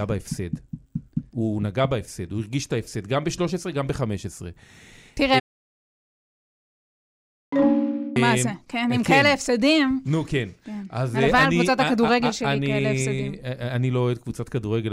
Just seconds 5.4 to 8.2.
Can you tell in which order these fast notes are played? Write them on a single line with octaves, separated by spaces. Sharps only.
C#4 C#5 D4 A#3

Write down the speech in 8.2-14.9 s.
מה אה, זה, כן, עם כן. כאלה הפסדים. נו, כן. כן. הלוואי על קבוצת הכדורגל שלי כאלה הפסדים. אני לא אוהד קבוצת כדורגל,